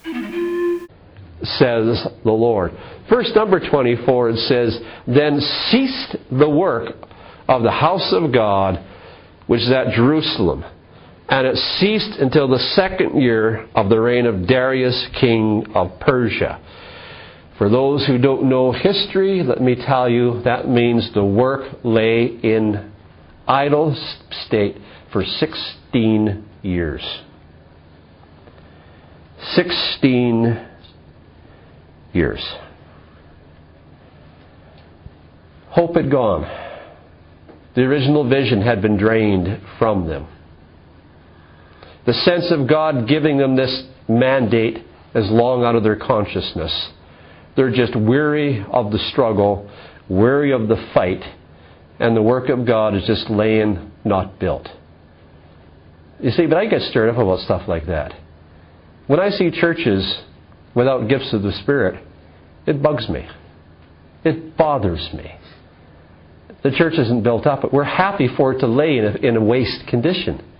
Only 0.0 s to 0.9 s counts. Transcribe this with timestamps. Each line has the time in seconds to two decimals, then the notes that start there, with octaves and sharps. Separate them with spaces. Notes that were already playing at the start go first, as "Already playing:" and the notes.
0.05 E4
0.14 B3
0.22 G#3
0.31 F4